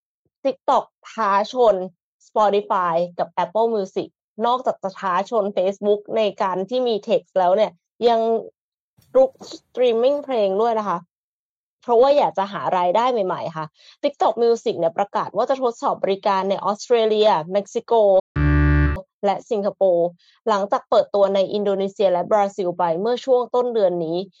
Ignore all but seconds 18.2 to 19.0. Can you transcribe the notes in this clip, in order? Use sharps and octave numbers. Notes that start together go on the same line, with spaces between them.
D2